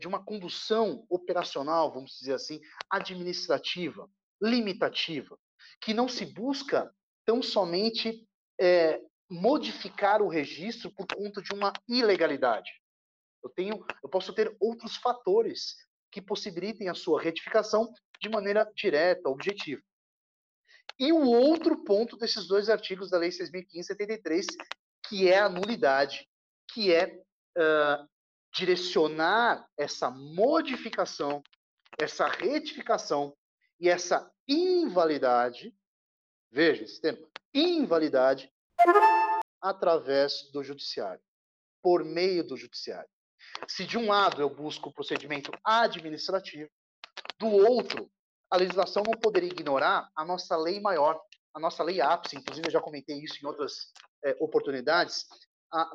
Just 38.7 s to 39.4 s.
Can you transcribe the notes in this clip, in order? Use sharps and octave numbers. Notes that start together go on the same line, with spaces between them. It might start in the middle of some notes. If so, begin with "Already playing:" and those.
F5
F4
G#4
A5